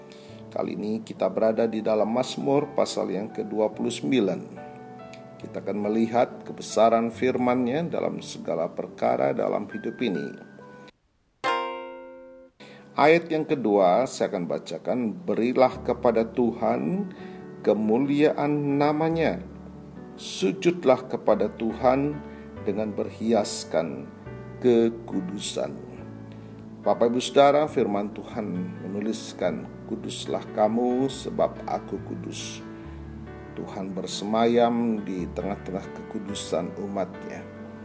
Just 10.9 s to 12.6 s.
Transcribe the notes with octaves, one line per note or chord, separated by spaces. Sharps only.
C4 F4 A#4 C5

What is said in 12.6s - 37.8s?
Ayat yang kedua saya akan bacakan Berilah kepada Tuhan kemuliaan namanya. Sujudlah kepada Tuhan dengan berhiaskan kekudusan Bapak Ibu Saudara firman Tuhan menuliskan Kuduslah kamu sebab aku kudus. Tuhan bersemayam di tengah-tengah kekudusan umatnya